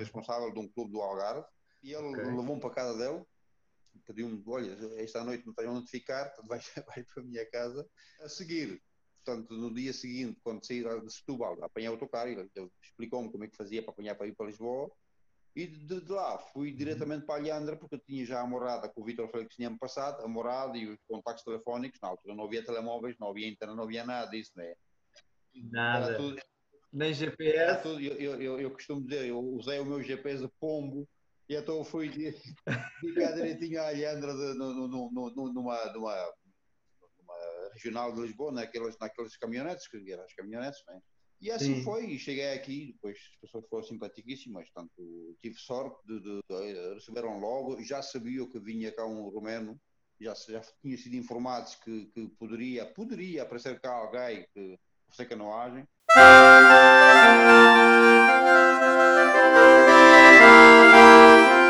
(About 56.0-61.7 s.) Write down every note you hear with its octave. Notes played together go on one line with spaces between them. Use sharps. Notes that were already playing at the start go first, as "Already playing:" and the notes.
E5
C4 G4 F5
F5
C4 G4 A5
D5
E5
F5
A#3 F4 G5
A5
A#3 F4 G5
G5
C4 F4 F5
F5
E5
C4 F4 E5
E5
D5
C4 E4 G4 C5
A#4
C5
C4 E4 G4 D5
E5
D5
E5
A#3 E4 G4 F5
F5
A#3 E4 G4 G5
G5
C4 F4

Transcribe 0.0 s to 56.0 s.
responsável de um clube do Algarve. E ele okay. levou-me para a casa dele, pediu-me: Olha, esta noite não tenho onde ficar, vai, vai para a minha casa. A seguir, portanto, no dia seguinte, quando saí de Setúbal, apanhei o autocarro, ele explicou-me como é que fazia para apanhar para ir para Lisboa, e de, de lá fui uhum. diretamente para a Alhandra, porque eu tinha já a morada que o Vitor Félix tinha-me passado, a morada e os contactos telefónicos, na altura não havia telemóveis, não havia internet, não havia nada disso, né? Nada. Tudo, Nem GPS. Tudo, eu, eu, eu, eu, costumo dizer, eu usei o meu GPS de pombo, e então fui ficar direitinho à Alhandra de, no, no, no, numa, numa regional de Lisboa, naquelas, naquelas caminhonetes, que eram as caminhonetes, né? E assim Sim. foi, e cheguei aqui, depois as pessoas foram simpaticíssimas, tanto tive sorte de, de, de, receberam logo, já sabia que vinha cá um romeno, já, já tinha sido informados que, que poderia, poderia aparecer cá alguém que fazer canoagem.